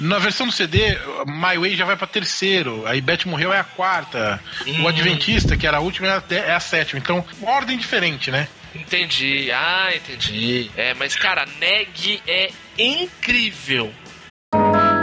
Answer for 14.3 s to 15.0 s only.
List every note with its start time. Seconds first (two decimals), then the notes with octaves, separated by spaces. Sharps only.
14.53 G2 D#3 G#3 B3 D4 D#4
14.73 E4